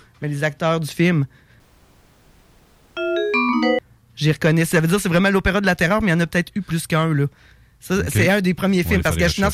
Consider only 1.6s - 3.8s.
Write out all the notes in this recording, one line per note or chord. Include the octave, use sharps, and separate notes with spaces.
F4 E5
G#4
B3 B5 C#6 D6
A#3 D#4
B4 C5 F#5